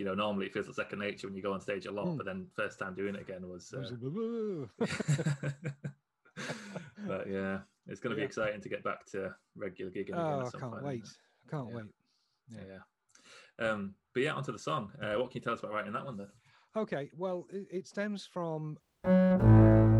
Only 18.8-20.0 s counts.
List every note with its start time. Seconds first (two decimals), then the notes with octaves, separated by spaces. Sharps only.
19.05 F#3
19.40 A1 A2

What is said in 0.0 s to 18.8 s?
know, normally it feels like second nature when you go on stage a lot, mm. but then first time doing it again was. Uh... but yeah, it's going to be yeah. exciting to get back to regular gigging. Oh, I can't wait! I can't yeah. wait. Yeah. yeah. Um, but yeah, onto the song. Uh, what can you tell us about writing that one then? Okay, well, it, it stems from